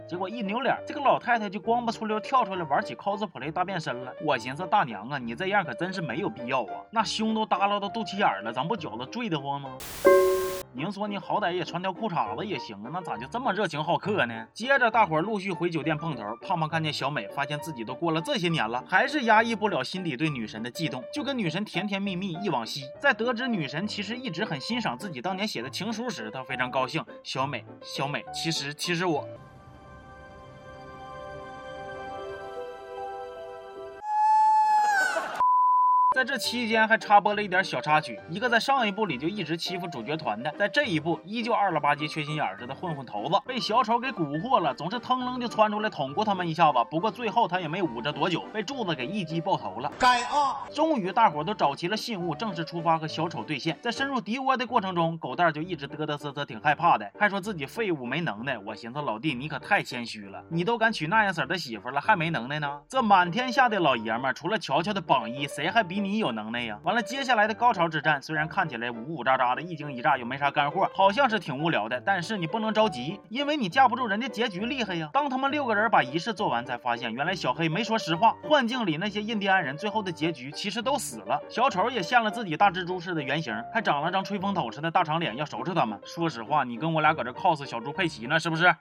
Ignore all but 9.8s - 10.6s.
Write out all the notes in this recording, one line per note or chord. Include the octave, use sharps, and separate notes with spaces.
F#4 C#5